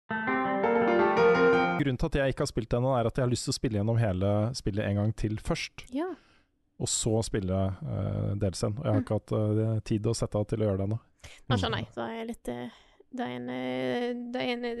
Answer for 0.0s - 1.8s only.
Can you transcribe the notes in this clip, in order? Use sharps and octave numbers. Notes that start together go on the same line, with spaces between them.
A3
C4 G4
G3
A#3 A4
A4
G3
F4
A3 G4
F3 A#4
C4 A#4
F3 G5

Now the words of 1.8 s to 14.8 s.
Grunnen til at jeg ikke har spilt det ennå, er at jeg har lyst til å spille gjennom hele spillet en gang til først. Ja. Og så spille uh, delscenen. Og jeg har ikke hatt uh, tid å sette av til å gjøre det ennå. Nå skjønner jeg. Så er jeg litt Det er en Det er en,